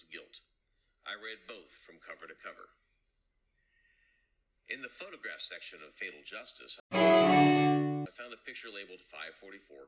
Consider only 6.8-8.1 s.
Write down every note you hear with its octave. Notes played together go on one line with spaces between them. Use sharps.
F#3 E4 G#4
D3 D4 F#4